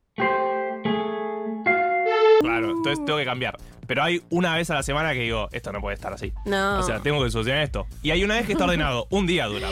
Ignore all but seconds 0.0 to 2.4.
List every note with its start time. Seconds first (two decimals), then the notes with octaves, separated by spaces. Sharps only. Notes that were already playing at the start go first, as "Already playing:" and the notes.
0.18 A3 G4 C5
0.85 A3 G#4
1.66 F#4 F5
2.04 A4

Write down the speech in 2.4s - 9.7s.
Claro, entonces tengo que cambiar. Pero hay una vez a la semana que digo, esto no puede estar así. No. O sea, tengo que solucionar esto. Y hay una vez que está ordenado. un día dura.